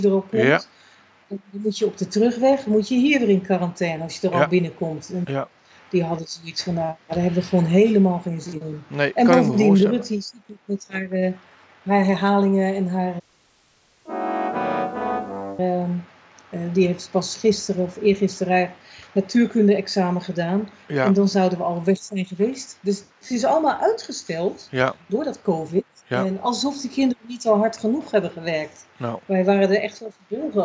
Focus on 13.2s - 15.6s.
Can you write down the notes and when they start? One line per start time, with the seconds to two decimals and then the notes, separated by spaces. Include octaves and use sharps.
14.08 G#3 A#3 C#4 D#4 E4 F#4
14.51 A2 D#3 F#3 G3 A#3 B3
14.92 C#2 A2 B3
15.25 G2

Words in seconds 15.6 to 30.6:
ehm, eh, die heeft pas gisteren of eergisteren haar natuurkunde-examen gedaan. Ja, En dan zouden we al weg zijn geweest. Dus het is allemaal uitgesteld ja, door dat COVID. Ja. En alsof die kinderen niet al hard genoeg hebben gewerkt. nou, Wij waren er echt wel verbolgen